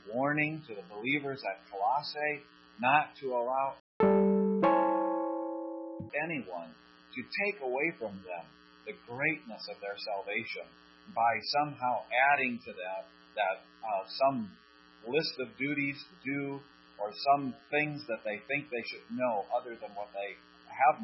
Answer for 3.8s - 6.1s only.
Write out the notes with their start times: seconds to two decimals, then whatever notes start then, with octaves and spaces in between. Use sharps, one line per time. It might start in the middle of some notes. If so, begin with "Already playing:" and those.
4.00 G3 A4
4.63 E4 C5 C#5 G#5 A5